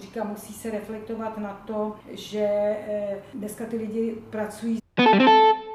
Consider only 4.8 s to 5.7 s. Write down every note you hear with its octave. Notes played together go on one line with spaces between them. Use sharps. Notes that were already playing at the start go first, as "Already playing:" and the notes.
B3
A4
G3
C4
A4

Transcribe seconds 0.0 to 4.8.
říkám, musí se reflektovat na to, že eh, dneska ty lidi pracují